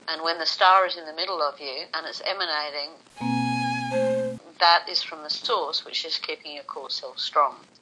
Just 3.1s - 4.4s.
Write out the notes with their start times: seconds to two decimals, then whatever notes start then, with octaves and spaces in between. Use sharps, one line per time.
3.21 B2 A#3 C4 G#5
3.92 A3 C5 A5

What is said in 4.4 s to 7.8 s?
that is from the source, which is keeping your core self strong.